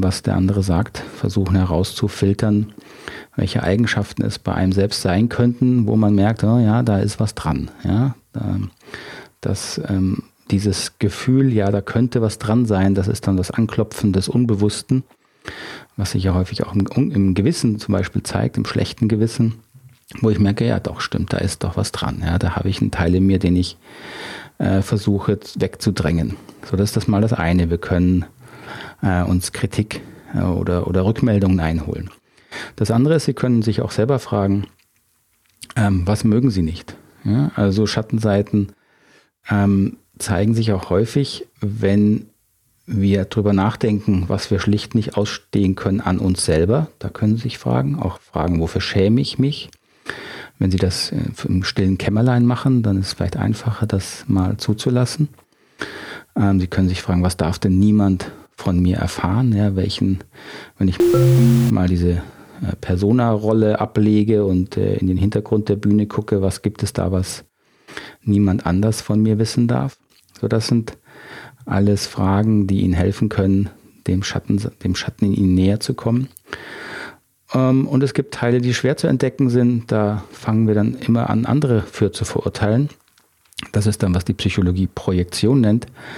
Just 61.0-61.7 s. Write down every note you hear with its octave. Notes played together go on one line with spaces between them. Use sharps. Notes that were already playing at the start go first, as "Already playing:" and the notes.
Already playing: F4
C3
A#3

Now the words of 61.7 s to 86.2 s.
mal diese äh, Persona-Rolle ablege und äh, in den Hintergrund der Bühne gucke, was gibt es da, was niemand anders von mir wissen darf? So, das sind alles Fragen, die Ihnen helfen können, dem Schatten, dem Schatten in Ihnen näher zu kommen. Ähm, und es gibt Teile, die schwer zu entdecken sind. Da fangen wir dann immer an, andere für zu verurteilen. Das ist dann, was die Psychologie Projektion nennt.